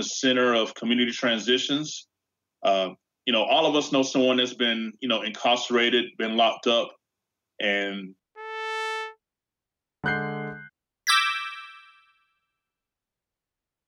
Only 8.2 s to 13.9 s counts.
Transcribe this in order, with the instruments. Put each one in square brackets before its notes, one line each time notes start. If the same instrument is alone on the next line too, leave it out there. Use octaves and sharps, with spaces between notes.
[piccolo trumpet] A4
[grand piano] D3 G#3 F#6 G6 C7
[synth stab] D6 E6 G6 G#6 A#6 B6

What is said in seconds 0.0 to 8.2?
the Center of Community Transitions, uh, you know, all of us know someone that's been, you know, incarcerated, been locked up, and